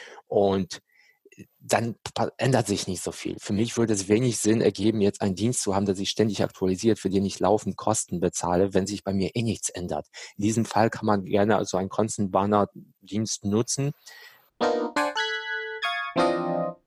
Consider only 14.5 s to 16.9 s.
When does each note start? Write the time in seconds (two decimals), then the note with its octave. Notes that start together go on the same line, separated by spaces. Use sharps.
14.61 A#3 B3 D4 D#4 F4 A#4
14.96 D4 C5 D5 F#5 G#5
15.15 A4 F#6 G#6 B6
15.82 F5 C#6 D#6 G#6 A6
16.16 E3 F3 C4 D4 F4 D#5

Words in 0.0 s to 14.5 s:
und dann ändert sich nicht so viel. Für mich würde es wenig Sinn ergeben, jetzt einen Dienst zu haben, der sich ständig aktualisiert, für den ich laufend Kosten bezahle, wenn sich bei mir eh nichts ändert. In diesem Fall kann man gerne also einen Constant Banner Dienst nutzen,